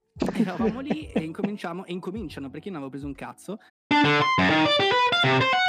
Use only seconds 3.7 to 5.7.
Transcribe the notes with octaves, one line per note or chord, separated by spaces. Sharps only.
D4
D3
C6
F#2
D#3
D5
G4
B4
F5
C3
C5
F#5